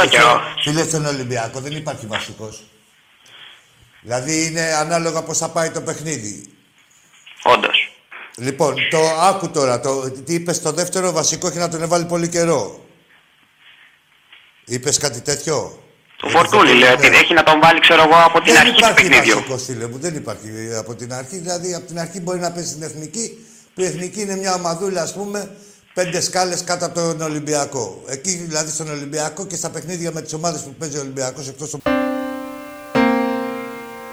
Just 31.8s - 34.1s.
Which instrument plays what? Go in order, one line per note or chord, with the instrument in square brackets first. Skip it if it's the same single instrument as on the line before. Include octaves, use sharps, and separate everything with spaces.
[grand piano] C4 D4
A#3 C4